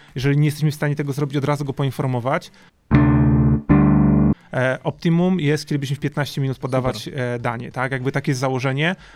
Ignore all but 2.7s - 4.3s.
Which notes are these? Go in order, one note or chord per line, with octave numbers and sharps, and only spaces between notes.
D2 C3 G3 D4
D2 D3 G3 D4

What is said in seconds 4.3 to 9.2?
E, optimum jest, chcielibyśmy w 15 minut podawać e, danie, tak? Jakby takie jest założenie